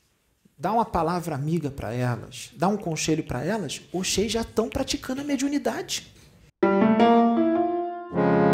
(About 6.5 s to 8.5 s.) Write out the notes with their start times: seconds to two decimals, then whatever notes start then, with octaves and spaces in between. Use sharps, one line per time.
6.63 G3
6.81 A3
7.00 A#3
7.37 E4
7.55 F4
8.12 F2 C#3 F3 G#3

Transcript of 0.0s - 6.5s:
dar uma palavra amiga para elas, dar um conselho para elas, vocês já estão praticando a mediunidade.